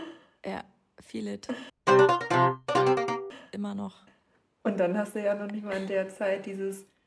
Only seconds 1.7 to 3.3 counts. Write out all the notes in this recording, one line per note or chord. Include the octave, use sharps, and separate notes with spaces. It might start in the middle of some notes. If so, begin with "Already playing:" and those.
C3 G3 C5
D4
F4
A#4
C3 F3 F4
D4
C3 G3 F4
C4
A#3
A#3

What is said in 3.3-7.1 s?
Immer noch. Und dann hast du ja noch nicht mal in der Zeit dieses,